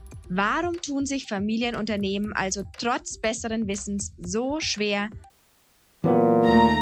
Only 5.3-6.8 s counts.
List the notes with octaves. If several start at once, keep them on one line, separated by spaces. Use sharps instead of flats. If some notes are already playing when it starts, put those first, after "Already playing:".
A#2 E3 F#3 B3
D#2 A3 A#5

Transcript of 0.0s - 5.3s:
Warum tun sich Familienunternehmen also trotz besseren Wissens so schwer,